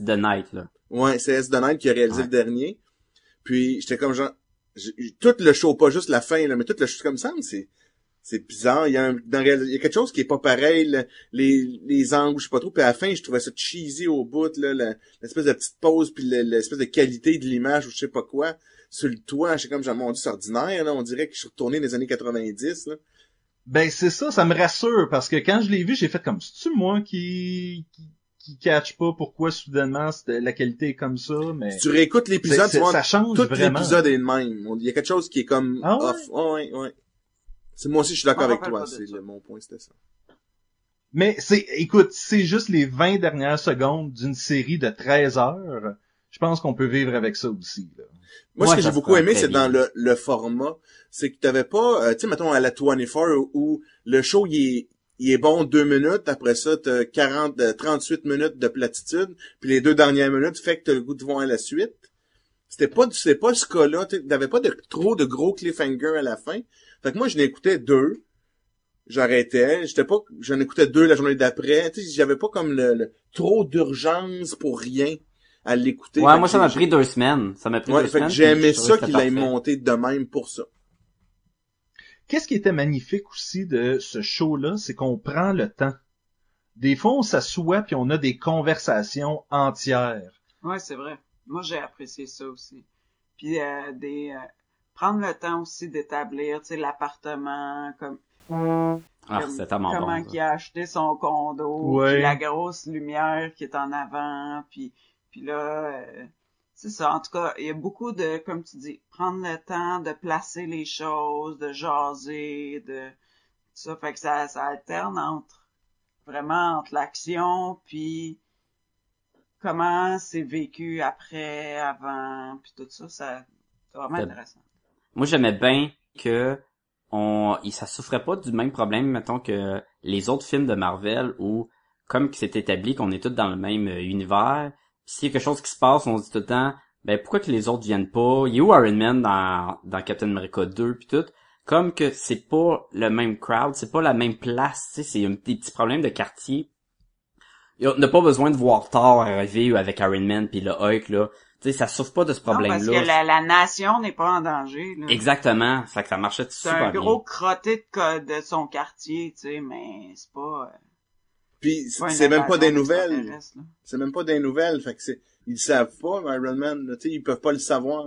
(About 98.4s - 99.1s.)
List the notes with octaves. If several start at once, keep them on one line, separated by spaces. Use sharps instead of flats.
E3